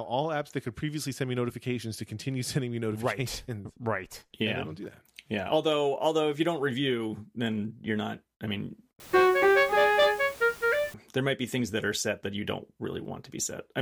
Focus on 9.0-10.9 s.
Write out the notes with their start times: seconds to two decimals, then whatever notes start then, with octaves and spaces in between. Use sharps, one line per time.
9.14 F#4 C5
9.35 C#5
9.42 G4
9.56 C#5
9.70 G#4
9.77 D5
9.98 D5
10.20 C#5
10.41 A#4
10.62 A#4
10.72 D5